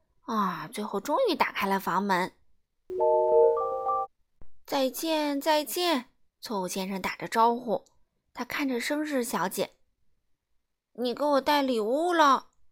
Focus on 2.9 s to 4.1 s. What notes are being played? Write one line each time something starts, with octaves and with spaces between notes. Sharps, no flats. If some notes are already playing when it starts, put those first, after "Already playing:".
Already playing: F#4
A#4 D#5 A5
F#4
A#4 D#5 A5
C5
G5 D6
C5
G5 D6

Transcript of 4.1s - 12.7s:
再见，再见，错误先生打着招呼。他看着生日小姐：“你给我带礼物了。”